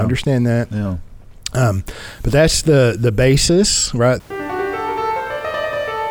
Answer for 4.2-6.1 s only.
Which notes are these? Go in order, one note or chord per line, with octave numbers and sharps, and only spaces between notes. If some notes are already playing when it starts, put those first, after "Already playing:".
G4
D4
F#4
G4
A4
A#4
A4
C5
D5
D#5
D5
D#5
D5
A4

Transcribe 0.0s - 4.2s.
I understand that. Yeah. Um, but that's the the basis, right?